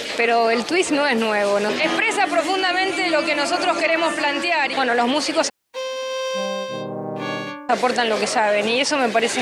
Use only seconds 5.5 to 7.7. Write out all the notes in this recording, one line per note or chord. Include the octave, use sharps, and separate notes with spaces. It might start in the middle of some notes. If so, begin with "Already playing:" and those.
C5
G3
B2 D#3 G3
D4 C#5